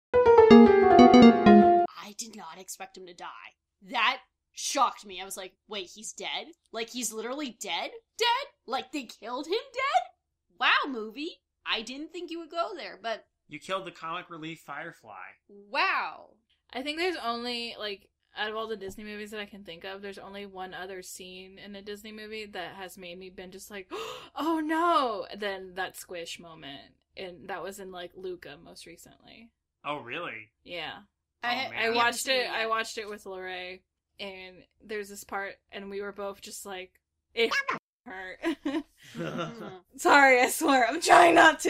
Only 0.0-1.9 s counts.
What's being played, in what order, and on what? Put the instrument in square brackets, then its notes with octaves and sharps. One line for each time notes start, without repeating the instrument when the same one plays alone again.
[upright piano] B4
A#4
A4
[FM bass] A#3 [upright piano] G#4
[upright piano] G4
F#4
F4
[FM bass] B3 [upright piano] F#4
[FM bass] B3
A#3
[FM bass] G#3 [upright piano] F4
[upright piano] F4